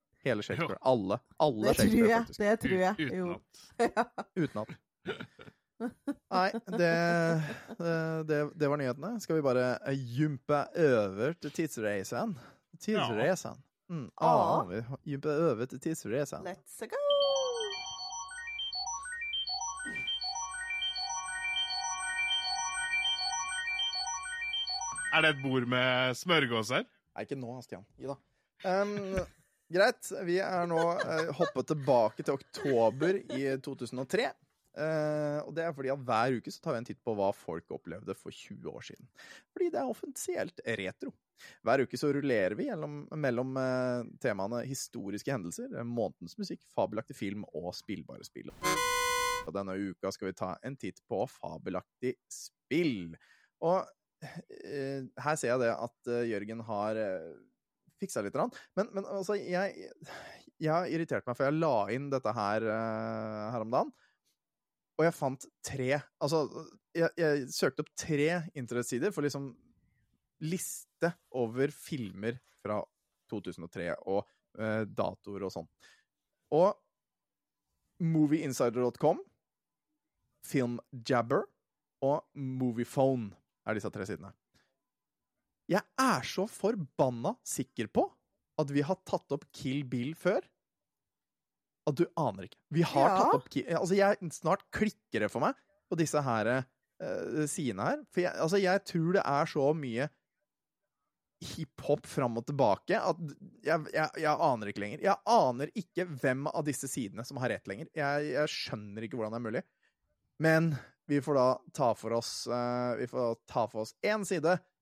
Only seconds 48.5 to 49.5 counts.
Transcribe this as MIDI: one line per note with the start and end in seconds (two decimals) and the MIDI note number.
48.64 48.74 51
48.64 48.74 54
48.64 48.74 84
48.76 49.38 71
48.76 49.38 84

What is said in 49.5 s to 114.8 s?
Og denne uka skal vi ta en titt på fabelaktig spill. Og uh, her ser jeg det at Jørgen har fiksa litt. Men, men altså, jeg, jeg har irritert meg, for jeg la inn dette her her om dagen. Og jeg fant tre Altså, jeg, jeg søkte opp tre internettsider for liksom liste over filmer fra 2003 og eh, datoer og sånn. Og movieinsider.com, Filmjabber og Moviephone er disse tre sidene. Jeg er så forbanna sikker på at vi har tatt opp Kill Bill før. At du aner ikke. Vi har Ja. tatt opp Altså, jeg, snart klikker det for meg på disse her uh, sidene her. For jeg, altså, jeg tror det er så mye hiphop fram og tilbake at jeg, jeg, jeg aner ikke lenger. Jeg aner ikke hvem av disse sidene som har rett lenger. Jeg, jeg skjønner ikke hvordan det er mulig. Men vi får da ta for oss uh, Vi får ta for oss én side.